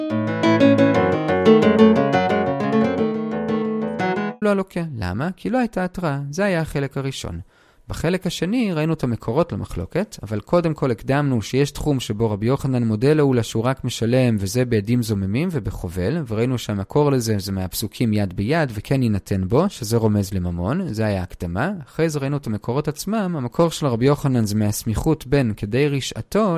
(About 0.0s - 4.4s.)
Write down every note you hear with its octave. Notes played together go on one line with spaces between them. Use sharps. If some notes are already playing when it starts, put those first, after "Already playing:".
Already playing: D#4
A2
E3
A2 E4
A2 C#4
E3 C#4
F#2 C4
D#3
F#2
D#3 A3
F#2 G#3
F#2 A3
C#3 G#3
F#2 F#3
F#2 G#3
C#3
C#3 G#3
A3
F#2 C4
D#3 A3
D#3
E2
D#3 A3
D#3
E2
E3 F#3
E3 G#3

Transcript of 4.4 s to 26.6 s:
לא לוקה. למה? כי לא הייתה התראה. זה היה החלק הראשון. בחלק השני ראינו את המקורות למחלוקת, אבל קודם כל הקדמנו שיש תחום שבו רבי יוחנן מודה לאולה שהוא רק משלם וזה בעדים זוממים ובחובל, וראינו שהמקור לזה זה מהפסוקים יד ביד וכן יינתן בו, שזה רומז לממון, זה היה הקדמה. אחרי זה ראינו את המקורות עצמם, המקור של רבי יוחנן זה מהסמיכות בין כדי רשעתו